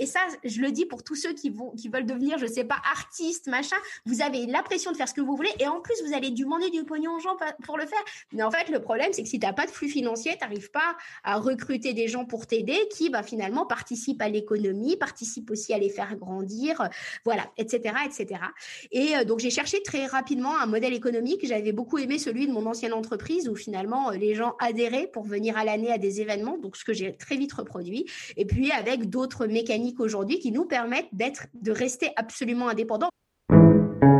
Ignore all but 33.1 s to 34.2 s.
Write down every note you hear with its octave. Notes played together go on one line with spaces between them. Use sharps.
A1 G#2 E3
C#3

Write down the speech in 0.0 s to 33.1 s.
Et ça, je le dis pour tous ceux qui vont, qui veulent devenir, je sais pas, artistes, machin. Vous avez la pression de faire ce que vous voulez, et en plus vous allez demander du pognon aux gens pour le faire. Mais en fait, le problème, c'est que si t'as pas de flux financier, t'arrives pas à recruter des gens pour t'aider, qui, bah, finalement, participent à l'économie, participent aussi à les faire grandir, voilà, etc., etc. Et euh, donc j'ai cherché très rapidement un modèle économique. J'avais beaucoup aimé celui de mon ancienne entreprise où finalement euh, les gens adhéraient pour venir à l'année à des événements. Donc ce que j'ai très vite reproduit. Et puis avec d'autres mécaniques aujourd'hui qui nous permettent d'être, de rester absolument indépendants.